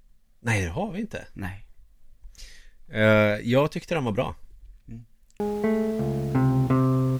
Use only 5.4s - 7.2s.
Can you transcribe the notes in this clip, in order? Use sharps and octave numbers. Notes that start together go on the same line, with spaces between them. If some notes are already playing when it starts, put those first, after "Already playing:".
Already playing: G#3
A3
C#2
C3
C3